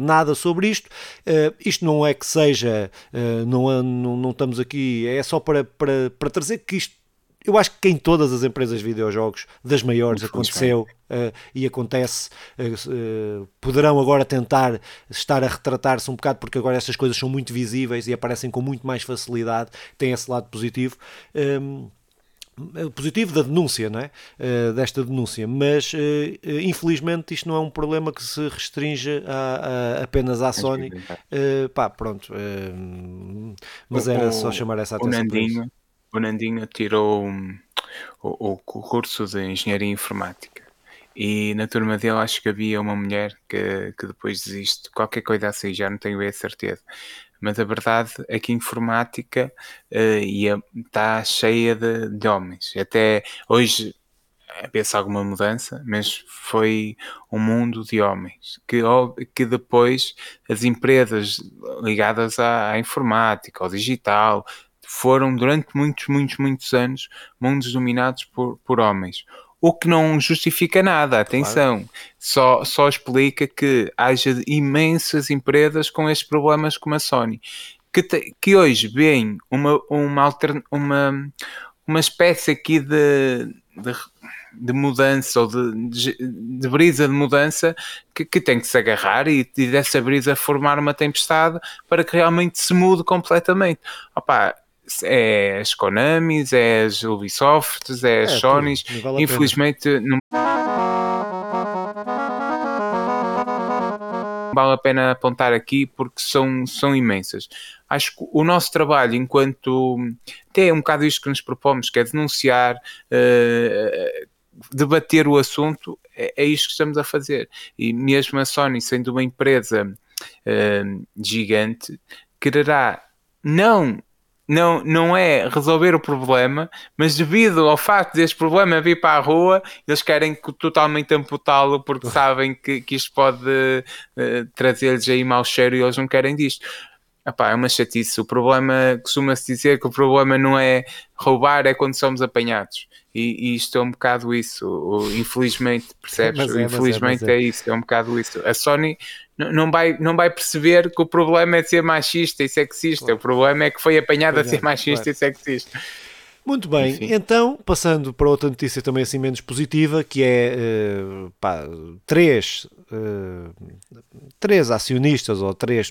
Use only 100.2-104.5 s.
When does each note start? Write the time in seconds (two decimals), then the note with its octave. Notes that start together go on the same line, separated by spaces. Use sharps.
100.33 B3 D#4
100.44 C#4 E4
100.55 B3 D#4
100.65 G#3 B3
100.76 F#3 A#3
101.20 G#3
101.30 F#3
101.41 G#3
101.51 F#3 A#3
101.63 G#3
101.73 F#3
101.84 G#3
101.95 G#3
102.06 G#3 B3
102.16 A#3 C#4
102.27 G#3 B3
102.38 A#3 C#4
102.48 B3 D#4
102.63 A#3 C#4
102.78 G#3
102.92 F#3 A#3
103.06 G#3 B3
103.21 F#3 A#3
103.35 G#3 B3
103.46 G#3 B3
103.57 F#3 A#3
103.67 G#3 B3
103.78 F#3 A#3
103.89 G#3
104.00 G#3
104.11 F#3 A#3
104.21 G#3